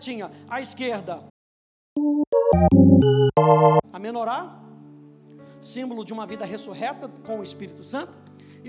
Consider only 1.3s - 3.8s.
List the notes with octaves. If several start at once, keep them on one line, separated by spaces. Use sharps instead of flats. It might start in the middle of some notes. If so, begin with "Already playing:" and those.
D4
A#4 C#5
E2 F3 D#5 G5
G2 F3 G3 C4 C#4
C3 G#4 F#6
D#3 A#4 D5 F5 A5 C6